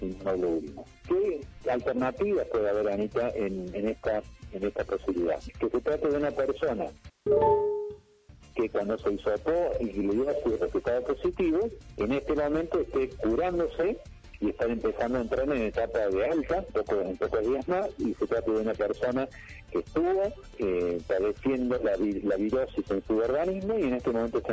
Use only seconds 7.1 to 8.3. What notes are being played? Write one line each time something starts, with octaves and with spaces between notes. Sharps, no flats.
G#4
D5
A4
A5
G#4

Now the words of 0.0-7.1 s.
¿Qué alternativas puede haber, Anita, en, en, esta, en esta posibilidad? Que se trate de una persona